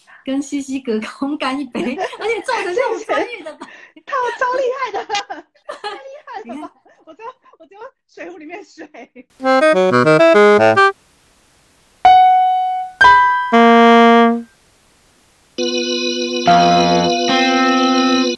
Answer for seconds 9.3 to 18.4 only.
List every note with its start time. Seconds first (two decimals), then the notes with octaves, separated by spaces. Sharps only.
9.42 C4
9.61 D#4
9.74 F#3
9.91 B2
10.04 D#3
10.19 E4
10.34 G#3
10.59 A2
10.77 G4
12.05 F#5
13.01 B5 G6
13.53 A#3
15.58 B3 F4 B4
16.48 F2 F5
17.29 C4